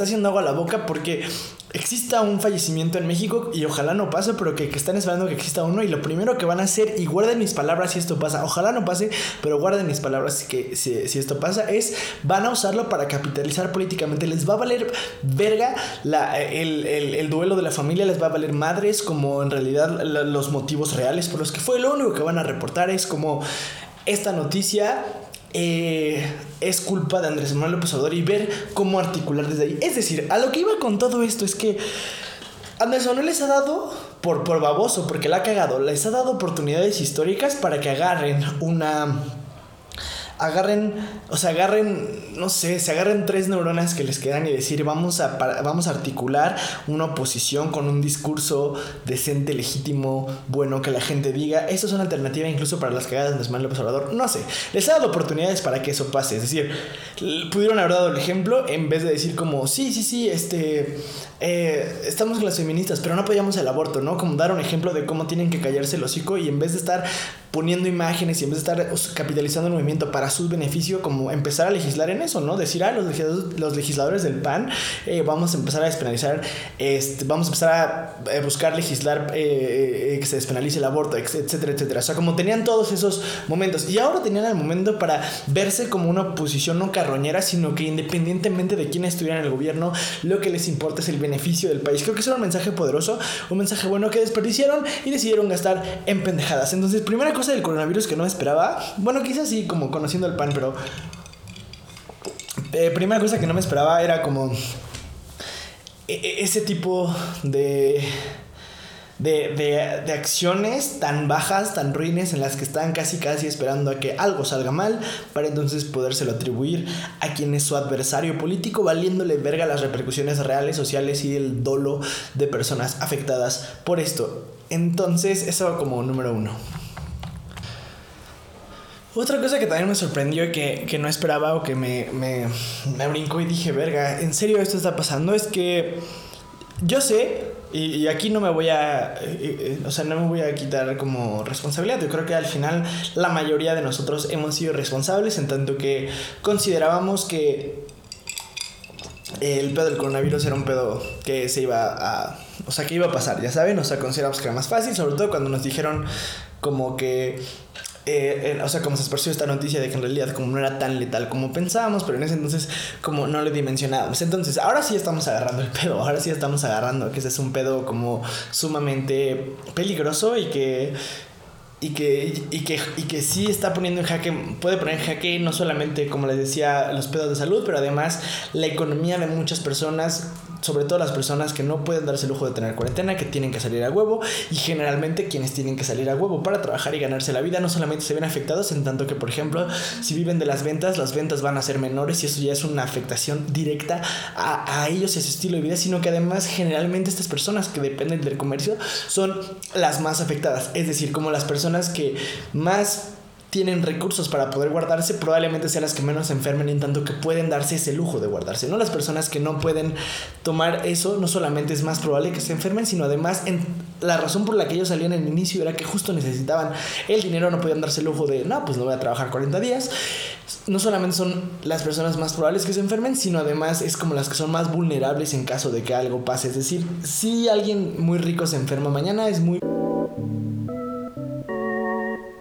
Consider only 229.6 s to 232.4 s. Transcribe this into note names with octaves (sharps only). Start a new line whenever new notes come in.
E3 A#3 C#4 D4 G4 B4
A2 D3
B3 E5
C3 D4
A3 F#4 C#5 A#5